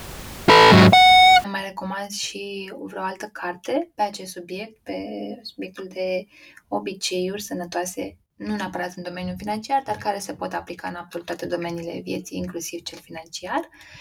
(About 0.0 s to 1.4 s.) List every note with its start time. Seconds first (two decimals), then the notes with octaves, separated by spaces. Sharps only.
0.49 A4 B4
0.71 G#2 F#3
0.93 F#5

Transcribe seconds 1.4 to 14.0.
mai recomanzi și vreo altă carte pe acest subiect, pe subiectul de obiceiuri sănătoase, nu neapărat în domeniul financiar, dar care se pot aplica în absolut toate domeniile vieții, inclusiv cel financiar.